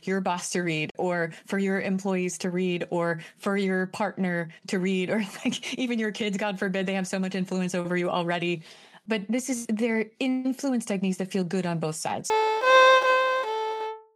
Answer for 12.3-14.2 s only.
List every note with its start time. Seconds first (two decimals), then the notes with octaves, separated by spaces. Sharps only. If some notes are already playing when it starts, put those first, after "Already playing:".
Already playing: A4
12.64 C5
13.05 C5
13.46 A4